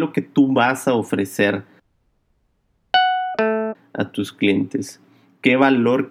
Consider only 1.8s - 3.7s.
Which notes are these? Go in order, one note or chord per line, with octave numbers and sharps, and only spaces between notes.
F#5
A3